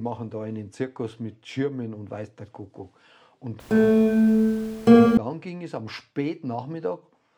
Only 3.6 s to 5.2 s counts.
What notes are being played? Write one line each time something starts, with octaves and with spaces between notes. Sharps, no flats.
A3
A#3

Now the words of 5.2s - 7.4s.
dann ging es am Spätnachmittag,